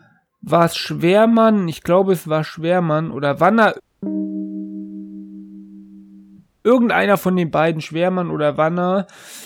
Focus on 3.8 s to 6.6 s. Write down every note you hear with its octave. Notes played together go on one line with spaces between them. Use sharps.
G3 D#4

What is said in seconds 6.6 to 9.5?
Irgendeiner von den beiden, Schwermann oder Wanner